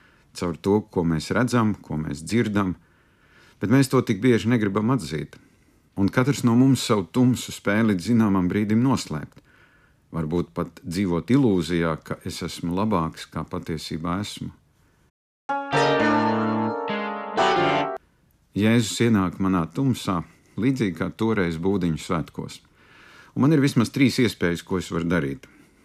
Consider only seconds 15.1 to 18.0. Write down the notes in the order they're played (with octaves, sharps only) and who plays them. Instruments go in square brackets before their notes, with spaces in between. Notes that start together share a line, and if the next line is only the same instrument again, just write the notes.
[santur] C#4
[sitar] C#3 C5 D#5 [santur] A#3 A4 A#4 [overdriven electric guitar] G4
[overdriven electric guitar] A2 [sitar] D4
[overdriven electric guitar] G#3
[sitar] F#3 B3 E4 [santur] F#4 G4 E5 [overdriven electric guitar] A4 A#5
[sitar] F#2 D3 F3 [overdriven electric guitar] F4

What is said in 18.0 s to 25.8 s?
Jēzus ienāk manā tumsā, līdzīgi kā toreiz būdiņu svētkos. Un man ir vismaz trīs iespējas, ko es varu darīt.